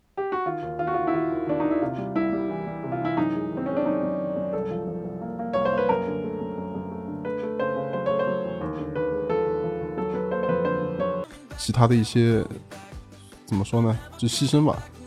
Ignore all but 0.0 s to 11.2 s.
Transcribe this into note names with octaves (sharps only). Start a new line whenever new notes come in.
G4
F#4
D#3 F4
D#2
D#3 F4
F#4
D#2 F4
E4
D#3 F4
D#2
D#2 D4
D#4
D#3
E4
C3 F4
G3
C2 E4
G3
E3
G3
C3
F4
E3 E4
F#2 D#4
G#3
D#3
C4
G#3 C#4
D4
F#2 D#4
F#2
D#3
F#2
C2 A4
F3
F3
C2
A#3
A#3
C2 C#5
C5
A#3 B4
F#2 A#4
D3
A3
F#2
F#2
F#2
A3
D3
A3 B4
A3
C#3 C5
C#3
F#3 C5
A3 C#5
C5
F#3
E2
D#2
D3
D#2 B4
G#3
F3 A4
D#2
F3
D#2
F#3 A4
F#3 B4
A#3 C5
C5
F2 B4
D3 C5
D3
F#3 C#5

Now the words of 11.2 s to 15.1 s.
其他的一些怎么说呢，就牺牲吧。